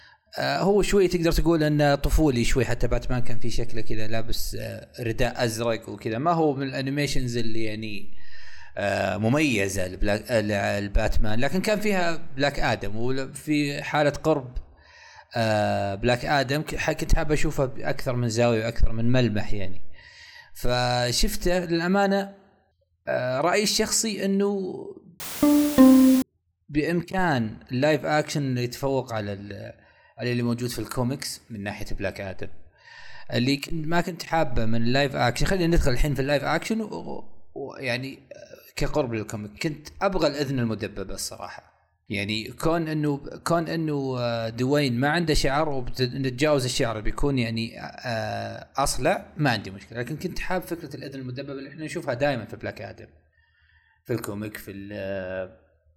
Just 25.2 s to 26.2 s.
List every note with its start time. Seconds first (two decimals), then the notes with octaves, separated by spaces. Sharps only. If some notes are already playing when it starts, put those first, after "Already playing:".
25.43 D4
25.78 C4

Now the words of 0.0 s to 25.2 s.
آه، هو شوي تقدر تقول إنه طفولي شوي حتى باتمان كان في شكله كذا لابس آه، رداء أزرق وكذا. ما هو من ال animations اللي يعني مميزة الباتمان لكن كان فيها بلاك آدم وفي حالة قرب بلاك آدم كنت حاب أشوفه بأكثر من زاوية وأكثر من ملمح يعني. فشفته للأمانة رأيي الشخصي إنه